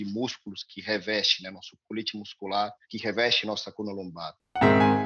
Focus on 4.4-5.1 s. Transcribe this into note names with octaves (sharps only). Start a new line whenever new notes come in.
F#5
G#2 D#3 G#3 C4 E5
G#5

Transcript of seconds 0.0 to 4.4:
músculos que reveste, né, nosso colete muscular, que reveste nossa coluna lombar.